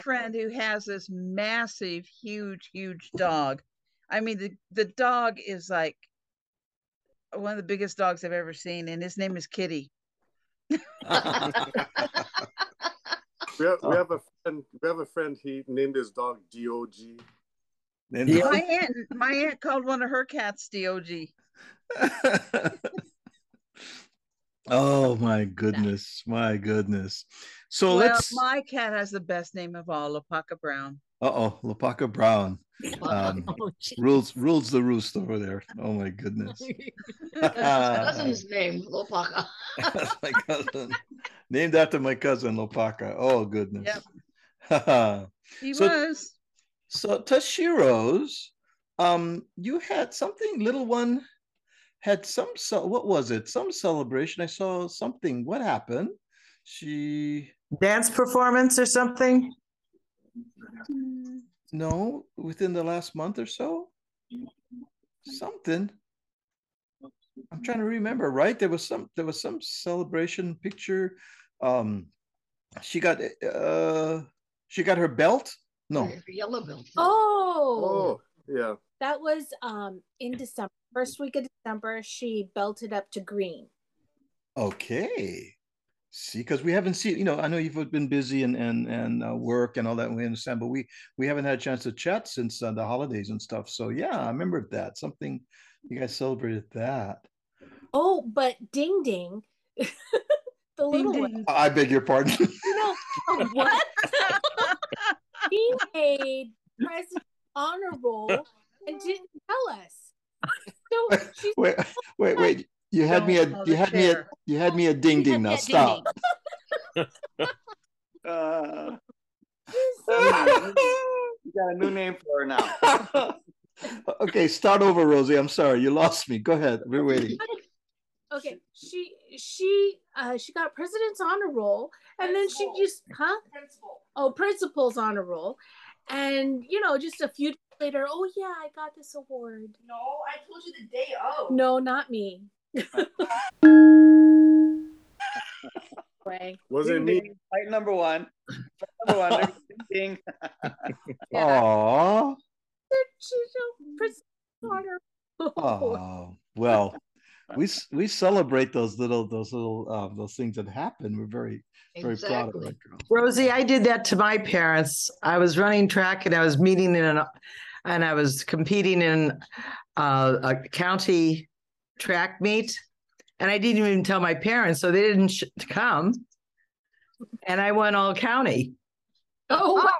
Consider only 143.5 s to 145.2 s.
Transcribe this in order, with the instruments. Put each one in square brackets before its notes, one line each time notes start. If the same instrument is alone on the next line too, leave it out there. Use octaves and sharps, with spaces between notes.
[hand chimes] D#4 G#6